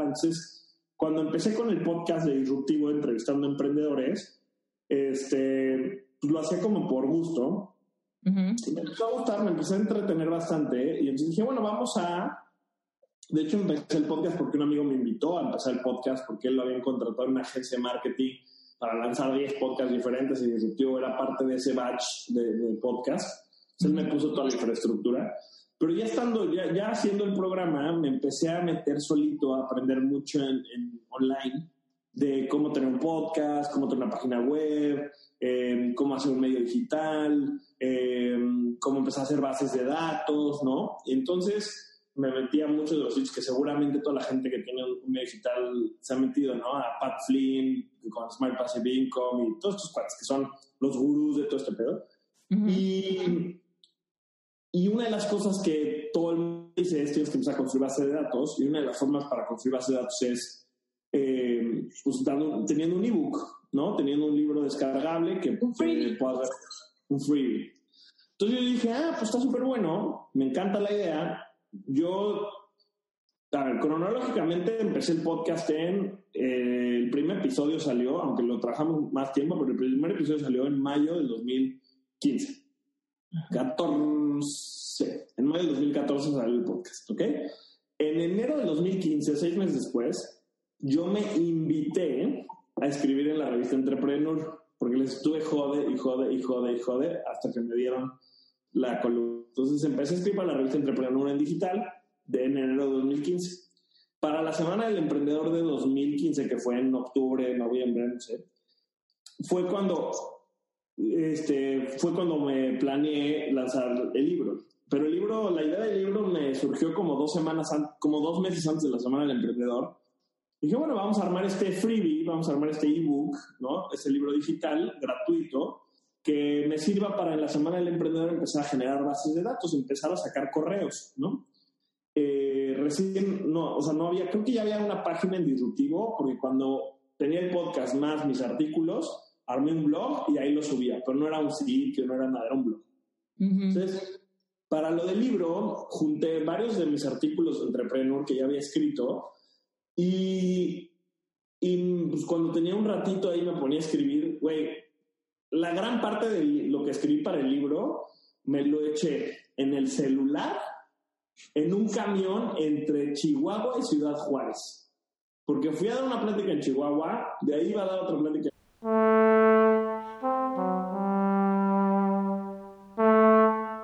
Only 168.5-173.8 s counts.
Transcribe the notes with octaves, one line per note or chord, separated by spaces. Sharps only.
A3
C4
F#3
G3
A3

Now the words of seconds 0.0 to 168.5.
Entonces, cuando empecé con el podcast de Disruptivo, entrevistando emprendedores, este, pues lo hacía como por gusto, y me empezó a gustar, me empecé a entretener bastante y entonces dije, bueno, vamos a... De hecho, empecé el podcast porque un amigo me invitó a empezar el podcast porque él lo había contratado en una agencia de marketing para lanzar 10 podcasts diferentes y Disruptivo era parte de ese batch de, podcast. Entonces él me puso toda la infraestructura. Pero ya estando, ya, ya haciendo el programa, me empecé a meter solito a aprender mucho en, en online de cómo tener un podcast, cómo tener una página web, eh, cómo hacer un medio digital, eh, cómo empezar a hacer bases de datos, ¿no? Y entonces me metí a muchos de los sitios que seguramente toda la gente que tiene un medio digital se ha metido, ¿no? A Pat Flynn, con Smart Passive Income y todos estos cuates que son los gurús de todo este pedo. Y Y una de las cosas que todo el mundo dice es tienes que empezar a construir base de datos y una de las formas para construir base de datos es eh, pues, teniendo un ebook, ¿no? Teniendo un libro descargable que un freebie. un freebie. Entonces yo dije, ah, pues está súper bueno, me encanta la idea. Yo, cronológicamente empecé el podcast en, eh, el primer episodio salió, aunque lo trabajamos más tiempo, pero el primer episodio salió en mayo del 2015. 14, en mayo del 2014 salió el podcast, ¿ok? En enero del 2015, seis meses después, yo me invité a escribir en la revista Entrepreneur, porque les estuve jode y jode y jode y jode hasta que me dieron la columna. Entonces empecé a escribir para la revista Entrepreneur en digital de enero de 2015. Para la Semana del Emprendedor de 2015, que fue en octubre, noviembre, no sé, fue cuando, este, fue cuando me planeé lanzar el libro. Pero el libro, la idea del libro me surgió como dos semanas, como dos meses antes de la Semana del Emprendedor dije, bueno, vamos a armar este freebie, vamos a armar este ebook, ¿no? Este libro digital gratuito que me sirva para en la semana del emprendedor empezar a generar bases de datos, empezar a sacar correos, ¿no? Eh, recién, no, o sea, no había, creo que ya había una página en Disruptivo, porque cuando tenía el podcast más mis artículos, armé un blog y ahí lo subía, pero no era un sitio, no era nada, era un blog. Entonces, para lo del libro, junté varios de mis artículos de Entrepreneur que ya había escrito y, y pues, cuando tenía un ratito ahí me ponía a escribir, güey, la gran parte de lo que escribí para el libro me lo eché en el celular, en un camión entre Chihuahua y Ciudad Juárez. Porque fui a dar una plática en Chihuahua, de ahí iba a dar otra plática